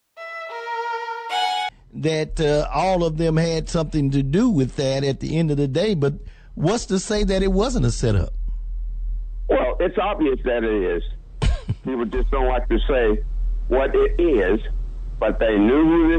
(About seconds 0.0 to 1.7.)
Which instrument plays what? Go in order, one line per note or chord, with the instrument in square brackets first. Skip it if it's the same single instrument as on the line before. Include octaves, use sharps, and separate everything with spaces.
[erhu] E5
A#4
[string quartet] F#5 G#5